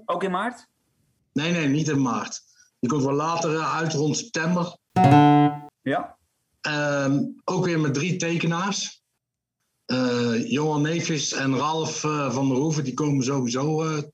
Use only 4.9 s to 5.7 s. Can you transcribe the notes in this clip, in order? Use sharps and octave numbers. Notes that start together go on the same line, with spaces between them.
F#3
C#3
D3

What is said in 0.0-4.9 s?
Ook in maart? Nee, nee, niet in maart. Die komt wel later uit, rond september.